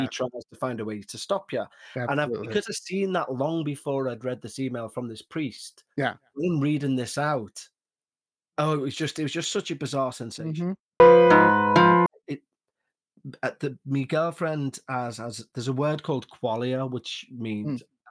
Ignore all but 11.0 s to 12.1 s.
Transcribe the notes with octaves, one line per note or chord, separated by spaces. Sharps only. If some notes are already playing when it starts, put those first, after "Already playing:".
Already playing: F3 B4
G#2
F3